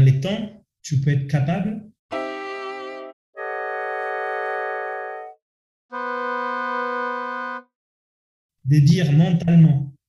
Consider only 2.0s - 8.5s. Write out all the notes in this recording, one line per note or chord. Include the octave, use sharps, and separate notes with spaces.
C4 D#4 G4 E5
G4 A4 B4 C#5 D#5 F#5
B3 B4 C5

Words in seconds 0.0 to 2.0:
les temps, tu peux être capable